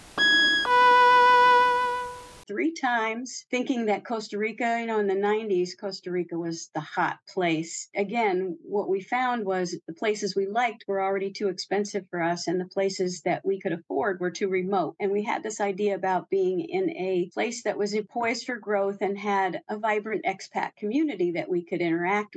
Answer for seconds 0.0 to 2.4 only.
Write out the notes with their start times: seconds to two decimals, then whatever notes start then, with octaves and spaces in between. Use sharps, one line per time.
0.19 G#6
0.68 B4